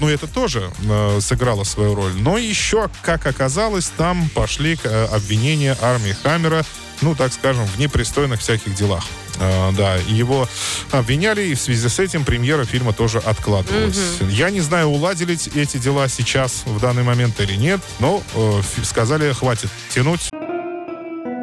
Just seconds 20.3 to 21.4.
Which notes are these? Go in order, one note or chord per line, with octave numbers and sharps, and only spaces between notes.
D#4
E4
F4
E4
B3